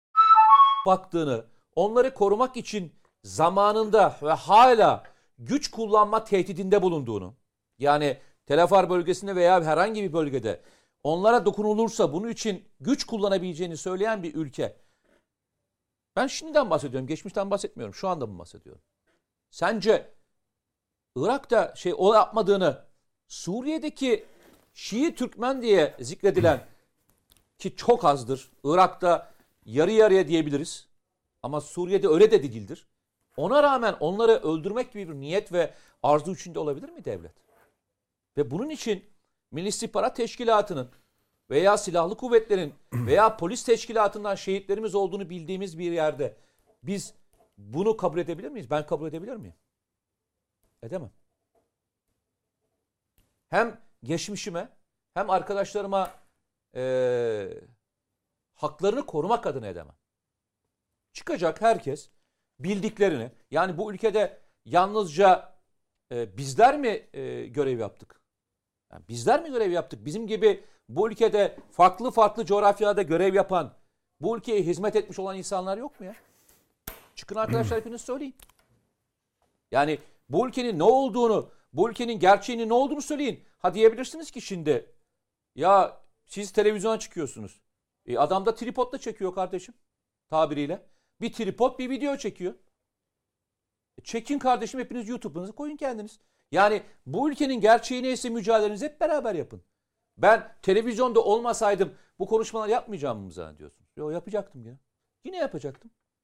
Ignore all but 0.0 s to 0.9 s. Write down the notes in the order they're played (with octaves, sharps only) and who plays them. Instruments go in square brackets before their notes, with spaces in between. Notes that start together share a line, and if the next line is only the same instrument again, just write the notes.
[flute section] E6
A5
C#6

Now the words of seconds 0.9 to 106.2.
baktığını, onları korumak için zamanında ve hala güç kullanma tehdidinde bulunduğunu, yani Telafar bölgesinde veya herhangi bir bölgede onlara dokunulursa bunun için güç kullanabileceğini söyleyen bir ülke. Ben şimdiden bahsediyorum, geçmişten bahsetmiyorum. Şu anda mı bahsediyorum? Sence Irak'ta şey o yapmadığını Suriye'deki Şii Türkmen diye zikredilen ki çok azdır. Irak'ta yarı yarıya diyebiliriz. Ama Suriye'de öyle de değildir. Ona rağmen onları öldürmek gibi bir niyet ve arzu içinde olabilir mi devlet? Ve bunun için Milli İstihbarat Teşkilatı'nın veya silahlı kuvvetlerin veya polis teşkilatından şehitlerimiz olduğunu bildiğimiz bir yerde biz bunu kabul edebilir miyiz? Ben kabul edebilir miyim? Edemem. Hem geçmişime hem arkadaşlarıma eee, haklarını korumak adına edemem. Çıkacak herkes bildiklerini yani bu ülkede yalnızca e, bizler mi e, görev yaptık? Yani bizler mi görev yaptık? Bizim gibi bu ülkede farklı farklı coğrafyalarda görev yapan, bu ülkeye hizmet etmiş olan insanlar yok mu ya? Çıkın arkadaşlar hepiniz söyleyin. Yani bu ülkenin ne olduğunu, bu ülkenin gerçeğinin ne olduğunu söyleyin. Ha diyebilirsiniz ki şimdi ya siz televizyona çıkıyorsunuz. E adam da tripodla çekiyor kardeşim tabiriyle. Bir tripod bir video çekiyor. E çekin kardeşim hepiniz YouTube'unuzu koyun kendiniz. Yani bu ülkenin gerçeği neyse mücadelenizi hep beraber yapın. Ben televizyonda olmasaydım bu konuşmalar yapmayacağım mı zannediyorsunuz? Yok yapacaktım ya. Yine yapacaktım.